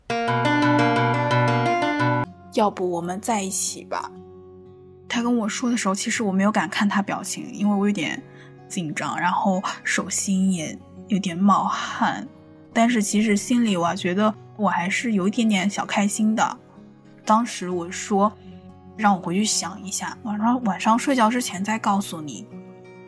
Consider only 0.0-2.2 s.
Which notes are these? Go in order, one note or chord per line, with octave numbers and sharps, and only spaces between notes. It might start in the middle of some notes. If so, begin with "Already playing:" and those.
A#3
B2
D4
B2
A#3
B2
D4
B2
A#3
F4
D4
B2